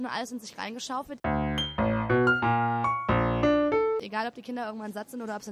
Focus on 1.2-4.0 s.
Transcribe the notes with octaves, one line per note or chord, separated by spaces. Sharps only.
D2
G7
A1
B2
F6
A#2
C#6
A#1
D4
A4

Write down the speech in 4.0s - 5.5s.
egal ob die Kinder irgendwann satt sind oder ob sie